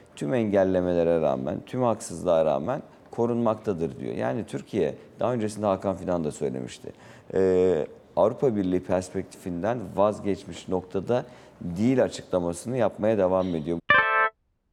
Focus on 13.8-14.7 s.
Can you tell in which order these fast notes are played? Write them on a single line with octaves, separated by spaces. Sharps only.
D5 C5 A4 E5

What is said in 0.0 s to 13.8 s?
tüm engellemelere rağmen, tüm haksızlığa rağmen korunmaktadır diyor. Yani Türkiye, daha öncesinde Hakan Fidan da söylemişti. Ee, Avrupa Birliği perspektifinden vazgeçmiş noktada değil açıklamasını yapmaya devam ediyor.